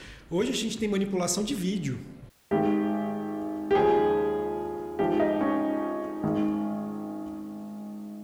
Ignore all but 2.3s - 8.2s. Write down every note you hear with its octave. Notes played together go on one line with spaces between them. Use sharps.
G#1 G#2 D#3 G4
G4
D#2 C#3 F3 G#4
G#1 G#2 F3 G4
D#4
C#4
G#1 G#2 D#3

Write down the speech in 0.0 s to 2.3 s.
Hoje a gente tem manipulação de vídeo.